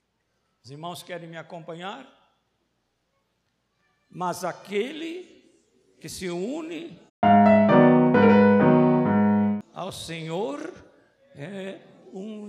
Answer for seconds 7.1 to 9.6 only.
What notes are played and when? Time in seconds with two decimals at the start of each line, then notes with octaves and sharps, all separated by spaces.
7.23 G#2 F5
7.46 E5
7.68 D#3 F#3 B3 D5
8.14 G#2 B4
8.22 A#4
8.30 B4
8.60 D#3 F#3 B3
9.05 G#2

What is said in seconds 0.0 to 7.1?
Os irmãos querem me acompanhar? Mas aquele que se une